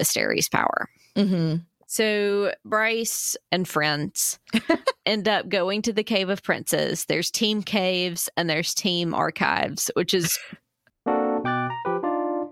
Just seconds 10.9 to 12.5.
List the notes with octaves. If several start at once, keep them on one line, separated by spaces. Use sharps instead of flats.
A#3 C4 D4 F#4 A4 A#4
B2 G5 D6 F#6 A6
A#5
F3 G4 B4
D4 D#4 F4 D5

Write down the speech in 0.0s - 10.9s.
Asteri's power. Mm-hmm. So Bryce and friends end up going to the Cave of Princes. There's Team Caves and there's Team Archives, which is